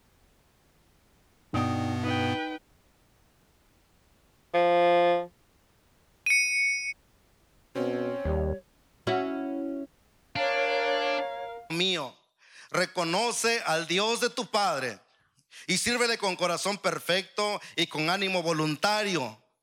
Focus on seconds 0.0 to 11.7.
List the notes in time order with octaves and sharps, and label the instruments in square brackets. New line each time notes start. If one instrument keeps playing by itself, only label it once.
[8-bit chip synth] G2 B2 B3 [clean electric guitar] D#4 D5 G5
[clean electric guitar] D#4 [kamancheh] B4 G5
[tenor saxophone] F3
[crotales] C#7 D#7
[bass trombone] B2 [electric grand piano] C4 C#4 [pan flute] C#5
[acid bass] D#2 [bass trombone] G3
[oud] C#4 E4 F#4
[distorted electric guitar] D4 [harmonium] A#4 [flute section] C#5 [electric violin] F5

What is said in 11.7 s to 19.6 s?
mío, reconoce al Dios de tu Padre y sírvele con corazón perfecto y con ánimo voluntario,